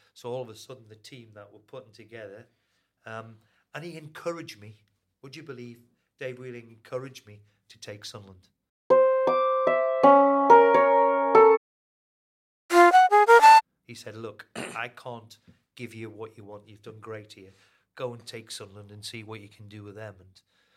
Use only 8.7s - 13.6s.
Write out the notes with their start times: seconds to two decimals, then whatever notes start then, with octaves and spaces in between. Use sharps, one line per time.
8.90 C5
9.27 D6
9.67 E5
10.03 C#4
10.50 A#4
10.74 C#5
11.35 A4
12.72 F4
12.92 F#5
13.11 G#4
13.27 A#4
13.41 A5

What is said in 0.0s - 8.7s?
So all of a sudden, the team that were putting together, um, and he encouraged me. Would you believe Dave Whelan encouraged me to take Sunderland?